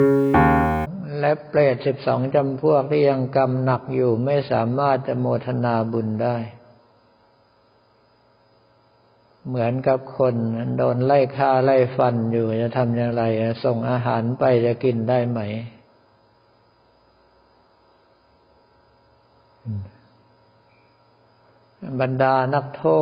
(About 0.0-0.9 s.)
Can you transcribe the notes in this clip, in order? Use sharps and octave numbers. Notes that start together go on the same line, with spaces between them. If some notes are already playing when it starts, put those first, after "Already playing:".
Already playing: C#3
D#2